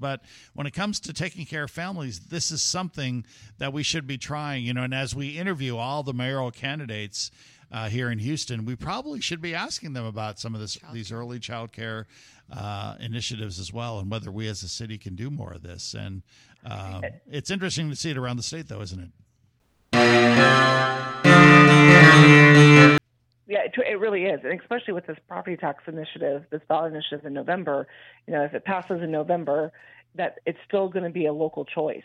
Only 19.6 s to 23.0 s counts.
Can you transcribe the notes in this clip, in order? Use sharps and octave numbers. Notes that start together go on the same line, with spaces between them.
A#2
C3
D3 F3
D3
F3
D#3
D3
D3
C3